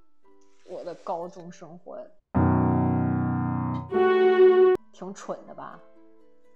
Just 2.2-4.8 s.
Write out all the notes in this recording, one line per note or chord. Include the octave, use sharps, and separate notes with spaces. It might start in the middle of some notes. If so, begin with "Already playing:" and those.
F#2 B2 D#3
A3 F#4 G4